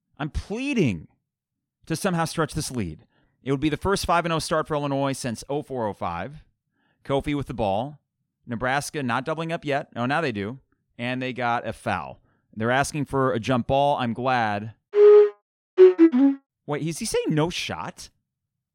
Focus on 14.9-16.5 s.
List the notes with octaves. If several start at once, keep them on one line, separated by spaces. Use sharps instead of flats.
G#4
F#4
E4
B3
C#4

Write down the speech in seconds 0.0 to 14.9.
I'm pleading to somehow stretch this lead. It would be the first 5 0 start for Illinois since 0405. Kofi with the ball. Nebraska not doubling up yet. Oh, now they do. And they got a foul. They're asking for a jump ball. I'm glad.